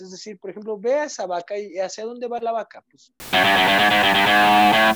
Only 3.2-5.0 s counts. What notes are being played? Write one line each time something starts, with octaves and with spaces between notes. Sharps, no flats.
F#2
G2
F#2
G2
G#2
G#2
G2
G2
G#2
A2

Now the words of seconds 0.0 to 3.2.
Es decir, por ejemplo, ve a esa vaca y hacia dónde va la vaca, pues